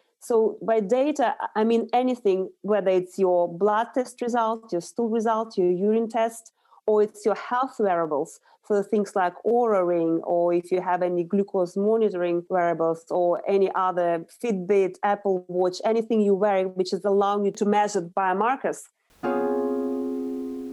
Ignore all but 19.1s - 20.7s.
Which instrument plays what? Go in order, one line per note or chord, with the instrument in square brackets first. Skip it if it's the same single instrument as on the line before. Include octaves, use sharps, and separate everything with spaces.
[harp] B3 C4 F4 G#4 C#5